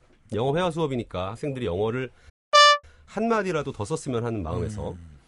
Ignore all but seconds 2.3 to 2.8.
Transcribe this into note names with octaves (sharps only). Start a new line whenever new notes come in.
D5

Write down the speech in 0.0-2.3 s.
영어 회화 수업이니까 학생들이 영어를